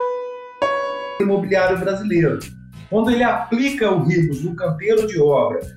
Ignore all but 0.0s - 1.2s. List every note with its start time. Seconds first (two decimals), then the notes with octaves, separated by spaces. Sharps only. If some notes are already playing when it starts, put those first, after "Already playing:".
Already playing: B4
0.62 C#5